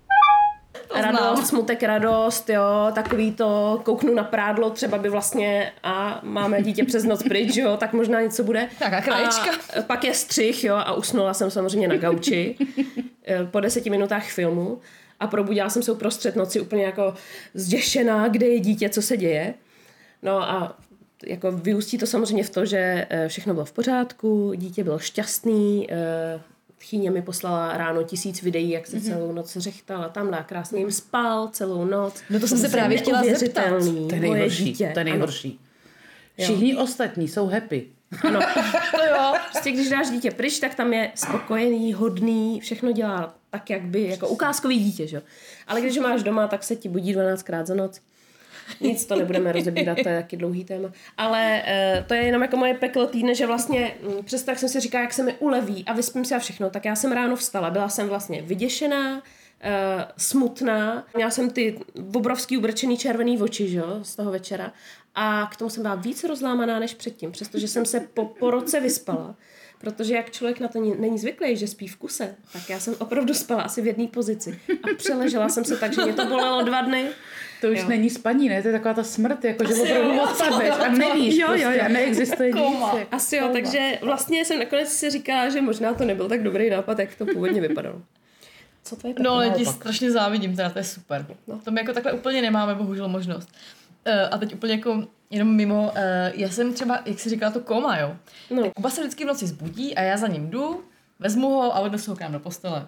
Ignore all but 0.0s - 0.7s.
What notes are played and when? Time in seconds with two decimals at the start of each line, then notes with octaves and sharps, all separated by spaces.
0.10 G5
0.16 G#5
0.22 D6
0.28 G#5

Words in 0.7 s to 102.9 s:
radost, smutek, radost, jo, takový to, kouknu na prádlo, třeba by vlastně a máme dítě přes noc pryč, jo, tak možná něco bude. Tak a krajička. A pak je střih, jo, a usnula jsem samozřejmě na gauči po deseti minutách filmu a probudila jsem se uprostřed noci úplně jako zděšená, kde je dítě, co se děje. No a jako vyústí to samozřejmě v to, že eh, všechno bylo v pořádku, dítě bylo šťastný, eh, Chýně mi poslala ráno tisíc videí, jak se celou noc řechtala tam a krásně jim spal celou noc. No to jsem se právě chtěla neuvěřitelný, To je nejhorší, to je nejhorší. Všichni ostatní jsou happy. Ano, to jo. Prostě když dáš dítě pryč, tak tam je spokojený, hodný, všechno dělá tak, jak by, jako ukázkový dítě, že? jo. Ale když ho máš doma, tak se ti budí 12krát za noc. Nic to nebudeme rozebírat, to je taky dlouhý téma. Ale uh, to je jenom jako moje peklo týdne, že vlastně mm, přesto, jak jsem si říkala, jak se mi uleví a vyspím se a všechno, tak já jsem ráno vstala. Byla jsem vlastně vyděšená, uh, smutná. Měla jsem ty obrovský ubrčený červený oči, že z toho večera. A k tomu jsem byla víc rozlámaná než předtím, přestože jsem se po, po roce vyspala. Protože jak člověk na to není zvyklý, že spí v kuse, tak já jsem opravdu spala asi v jedné pozici. A přeležela jsem se tak, že mě to bolelo dva dny. To už Jo. není spaní, ne? To je taková ta smrt, jako že opravdu odpadneš a nevíš Jo, jo, prostě jo. a neexistuje nic. Asi jo, koma. takže vlastně jsem nakonec si říkala, že možná to nebyl tak dobrý nápad, jak to původně vypadalo. Co to je? No, ale ti strašně závidím, teda to je super. No. To my jako takhle úplně nemáme, bohužel, možnost. Uh, a teď úplně jako jenom mimo, uh, já jsem třeba, jak jsi říkala, to koma, jo. No. Tak Kuba se vždycky v noci zbudí a já za ním jdu, vezmu ho a odnesu ho k nám do postele.